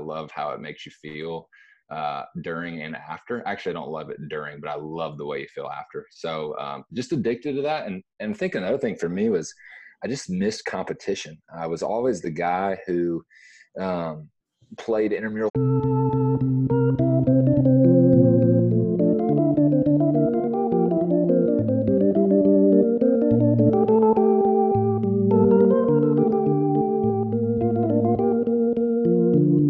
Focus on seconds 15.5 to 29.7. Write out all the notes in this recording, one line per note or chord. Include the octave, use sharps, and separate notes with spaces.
C3 A4
C3
C3
C3
C3 A#4
C3 E4
C3 C4
D4
C3
C4
F3
A#2
F3
A3
A3 D4
F4
D3
E4
D3 D4
C4
D3 D4
E4
A#3 E4
F4
A#3
G4
F3 G4
E4
F3
D4
A#3 C4
D4
A2
C4
G3 C4
D4
G3 E4
D4
G3
A#3
A#3 C4
D4
A#2
D4
A3 D4
G4
A3 A4
A4
A3 G4
A3
A2
G3
A#3 A4
A#4
A#3
C5
D3 A#4
A4
A3 G4
G4
D3
A3
A2
A#3
A2 F4
F4
E4
A#3 D4
F4
A#3 G4
A#3
A#3
F3
D3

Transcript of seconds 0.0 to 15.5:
love how it makes you feel uh, during and after. Actually, I don't love it during, but I love the way you feel after. So um, just addicted to that. And and I think another thing for me was I just missed competition. I was always the guy who um, played intramural